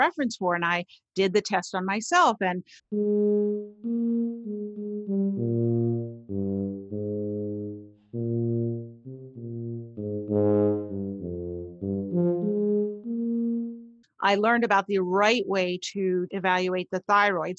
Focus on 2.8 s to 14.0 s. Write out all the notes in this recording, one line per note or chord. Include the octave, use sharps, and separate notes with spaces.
G#3
A#3
G#3
G#3
G3
A#2
G2
G#2
A#2
C3
A#2
G#2
G#2
G2
F2
G2
F3
G#3
A#3